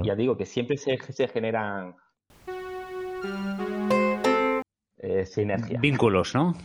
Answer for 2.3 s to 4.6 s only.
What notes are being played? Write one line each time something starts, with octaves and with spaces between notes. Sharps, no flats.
F#4
G3 F6
G#3 F#4
C5
C4 A4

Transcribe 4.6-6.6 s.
eh, sinergias. Vínculos, ¿no?